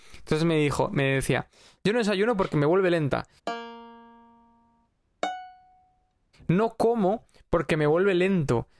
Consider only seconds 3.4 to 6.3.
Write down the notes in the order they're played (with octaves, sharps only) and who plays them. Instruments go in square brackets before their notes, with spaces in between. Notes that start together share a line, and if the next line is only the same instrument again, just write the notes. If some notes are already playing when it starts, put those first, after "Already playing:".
[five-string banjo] A#3
F#5